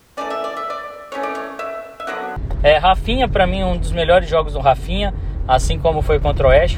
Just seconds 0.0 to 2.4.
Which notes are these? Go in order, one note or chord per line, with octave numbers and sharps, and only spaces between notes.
E3 A3 C#4 D5
E5
D5
E5
D5
E3 A3 C#4 C#5
D5
C#5
E5
E5
D3 F#3 B3 D4 F#5